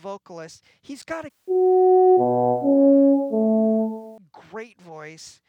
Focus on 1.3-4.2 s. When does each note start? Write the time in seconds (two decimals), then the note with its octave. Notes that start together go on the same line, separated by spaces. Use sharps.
1.50 F#4
2.19 B2
2.63 C#4
3.33 A3